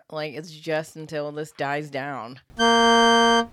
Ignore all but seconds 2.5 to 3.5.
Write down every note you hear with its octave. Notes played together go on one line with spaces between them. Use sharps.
A#3 G6